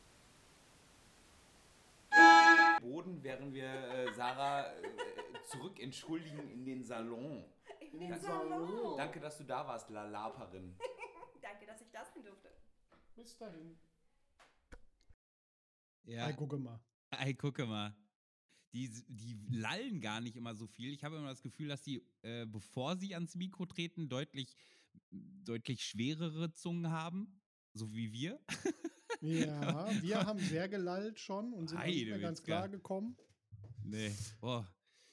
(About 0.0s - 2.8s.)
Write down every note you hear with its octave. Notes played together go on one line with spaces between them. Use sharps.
E4 G#5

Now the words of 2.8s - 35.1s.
Boden, während wir äh, Sarah äh, zurück entschuldigen in den Salon. In den Danke. Salon. Danke, dass du da warst, La Laperin. Danke, dass ich das sein durfte. Bis dahin. Ja, Hey, gucke mal. ey, gucke mal. Die, die lallen gar nicht immer so viel. Ich habe immer das Gefühl, dass sie, äh, bevor sie ans Mikro treten, deutlich, deutlich schwerere Zungen haben. So wie wir. Ja, wir haben sehr gelallt schon und sind noch nicht mehr Heide ganz klar gekommen. Nee. Boah.